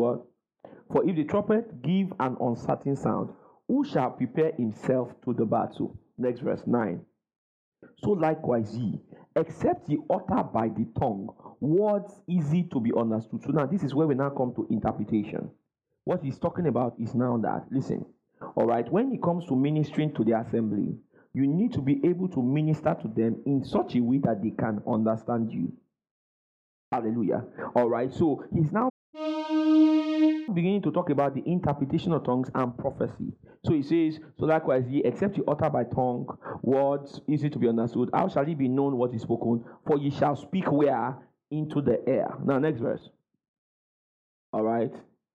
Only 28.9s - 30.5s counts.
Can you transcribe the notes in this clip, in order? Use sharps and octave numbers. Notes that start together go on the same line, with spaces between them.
D#4